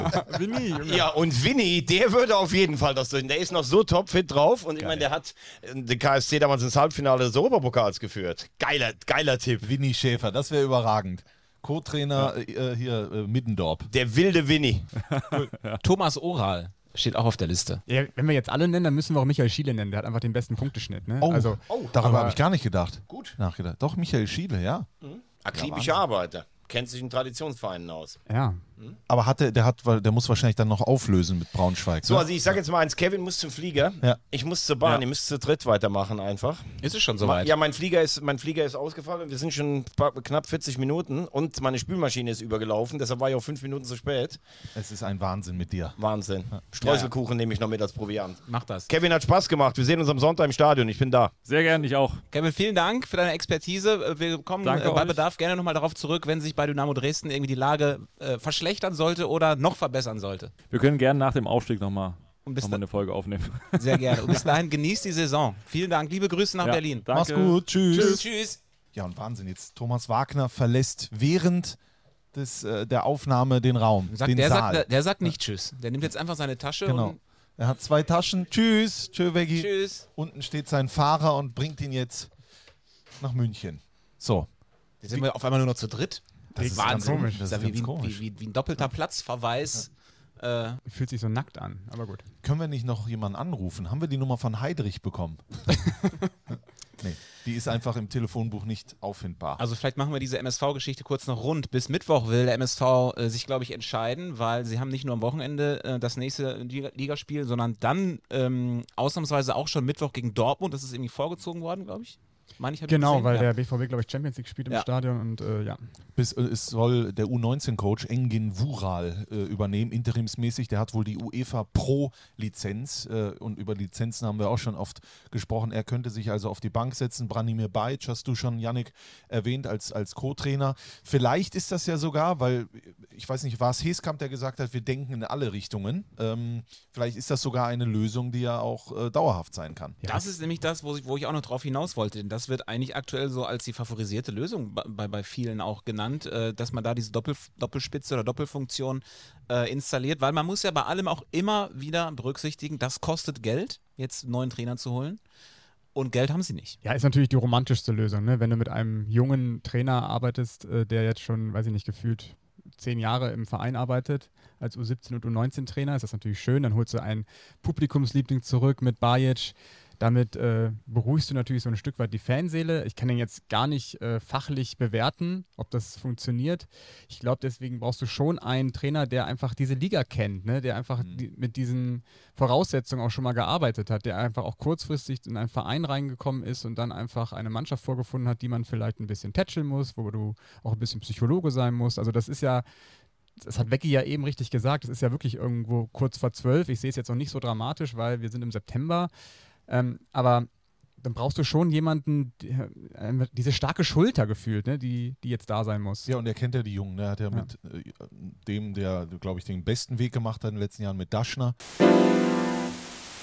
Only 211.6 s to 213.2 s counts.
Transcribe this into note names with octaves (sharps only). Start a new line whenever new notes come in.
F3 G3 B3 D4 E4 F4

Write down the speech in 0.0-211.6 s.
Winnie, Junge. Ja, und Winnie, der würde auf jeden Fall das durch. Der ist noch so topfit drauf und ich meine, der hat äh, den KSC damals ins Halbfinale des Europapokals geführt. Geiler, geiler Tipp. Winnie Schäfer, das wäre überragend. Co-Trainer äh, hier äh, Middendorp. Der wilde Winnie. Thomas Oral steht auch auf der Liste. Ja, wenn wir jetzt alle nennen, dann müssen wir auch Michael Schiele nennen. Der hat einfach den besten Punkteschnitt. Ne? also, darüber aber- habe ich gar nicht gedacht. Gut. Nachgedacht. Doch, Michael Schiele, ja. Akribischer Arbeiter. Kennt sich in Traditionsvereinen aus. ja. Aber hatte, der hat, der muss wahrscheinlich dann noch auflösen mit Braunschweig. So, ne? also ich sag jetzt mal eins, Kevin muss zum Flieger. Ja. Ich muss zur Bahn, Ja. ihr müsst zu dritt weitermachen einfach. Ist es schon soweit? Ja, mein Flieger ist, mein Flieger ist ausgefallen. Wir sind schon paar, knapp 40 Minuten und meine Spülmaschine ist übergelaufen. Deshalb war ich auch fünf Minuten zu spät. es ist ein Wahnsinn mit dir. Wahnsinn. Streuselkuchen nehme ich noch mit als Proviant. Mach das. Kevin hat Spaß gemacht. Wir sehen uns am Sonntag im Stadion. Ich bin da. Sehr gern, ich auch. Kevin, vielen Dank für deine Expertise. Wir kommen Danke äh, bei euch. Bedarf gerne nochmal darauf zurück, wenn sich bei Dynamo Dresden irgendwie die Lage äh, verschlechtern sollte oder noch verbessern sollte. Wir können gerne nach dem Aufstieg nochmal noch mal eine Folge aufnehmen. Sehr gerne. Und bis dahin genießt die Saison. Vielen Dank. Liebe Grüße nach Ja, Berlin. danke. Mach's gut. Tschüss. Tschüss. Ja, und Wahnsinn. Jetzt Thomas Wagner verlässt während des, äh, der Aufnahme den Raum, Sagt, den der, Saal. sagt, der sagt nicht Tschüss. Der nimmt jetzt einfach seine Tasche genau. und Er hat zwei Taschen. Tschüss. Tschö, Veggie. Tschüss. Unten steht sein Fahrer und bringt ihn jetzt nach München. So. Jetzt sind wir auf einmal nur noch zu dritt. Das ist Wahnsinn. ganz komisch. Das ist ja wie, komisch. wie, wie, wie ein doppelter Platzverweis. Äh, Fühlt sich so nackt an, aber gut. Können wir nicht noch jemanden anrufen? Haben wir die Nummer von Heidrich bekommen? nee, die ist einfach im Telefonbuch nicht auffindbar. Also vielleicht machen wir diese MSV-Geschichte kurz noch rund. Bis Mittwoch will der MSV äh, sich, glaube ich, entscheiden, weil sie haben nicht nur am Wochenende äh, das nächste Liga Ligaspiel, sondern dann ähm, ausnahmsweise auch schon Mittwoch gegen Dortmund. Das ist irgendwie vorgezogen worden, glaube ich. Meine ich, Genau, gesehen. weil ja. der BVB, glaube ich, Champions League spielt im Ja. Stadion und äh, ja. Bis, äh, es soll der U19-Coach Engin Wural äh, übernehmen, interimsmäßig. Der hat wohl die UEFA Pro-Lizenz äh, und über Lizenzen haben wir auch schon oft gesprochen. Er könnte sich also auf die Bank setzen. Branimir Bajic hast du schon, Yannick, erwähnt als, als Co-Trainer. Vielleicht ist das ja sogar, weil ich weiß nicht, war es Heskamp, der gesagt hat, wir denken in alle Richtungen. Ähm, vielleicht ist das sogar eine Lösung, die ja auch äh, dauerhaft sein kann. Das ist nämlich das, wo ich, wo ich auch noch drauf hinaus wollte. Denn das wird eigentlich aktuell so als die favorisierte Lösung bei, bei, bei vielen auch genannt, äh, dass man da diese Doppel, Doppelspitze oder Doppelfunktion äh, installiert, weil man muss ja bei allem auch immer wieder berücksichtigen, das kostet Geld, jetzt einen neuen Trainer zu holen. Und Geld haben sie nicht. Ja, ist natürlich die romantischste Lösung, ne? wenn du mit einem jungen Trainer arbeitest, äh, der jetzt schon, weiß ich nicht, gefühlt zehn Jahre im Verein arbeitet, als U17 und U19-Trainer, ist das natürlich schön. Dann holst du einen Publikumsliebling zurück mit Bajic. Damit äh, beruhigst du natürlich so ein Stück weit die Fanseele. Ich kann den jetzt gar nicht äh, fachlich bewerten, ob das funktioniert. Ich glaube, deswegen brauchst du schon einen Trainer, der einfach diese Liga kennt, ne? der einfach die, mit diesen Voraussetzungen auch schon mal gearbeitet hat, der einfach auch kurzfristig in einen Verein reingekommen ist und dann einfach eine Mannschaft vorgefunden hat, die man vielleicht ein bisschen tätscheln muss, wo du auch ein bisschen Psychologe sein musst. Also das ist ja das hat Becky ja eben richtig gesagt, es ist ja wirklich irgendwo kurz vor zwölf. Ich sehe es jetzt noch nicht so dramatisch, weil wir sind im September. Ähm, aber dann brauchst du schon jemanden, die, äh, diese starke Schulter gefühlt, ne, die, die jetzt da sein muss. Ja, und er kennt ja die Jungen. Ne? Er hat ja, mit äh, dem, der, glaube ich, den besten Weg gemacht hat in den letzten Jahren, mit Daschner